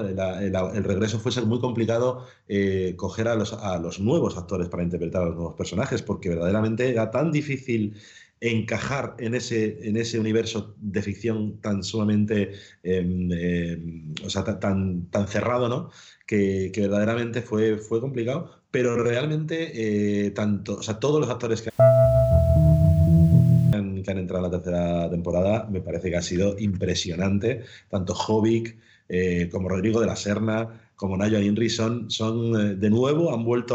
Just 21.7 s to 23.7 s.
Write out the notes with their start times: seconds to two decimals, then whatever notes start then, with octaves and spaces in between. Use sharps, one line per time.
21.79 B2 E5
22.04 C#2
22.31 E2
22.56 D#3
22.82 F#2
23.07 E3
23.33 B2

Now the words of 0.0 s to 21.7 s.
La, la, el regreso fuese muy complicado eh, coger a los, nuevos actores para interpretar a los nuevos personajes, porque verdaderamente era tan difícil encajar en ese, en ese universo de ficción tan sumamente, eh, eh, o sea, tan, tan cerrado, ¿no? Que, verdaderamente fue, fue complicado, pero realmente eh, tanto, o sea, todos los actores que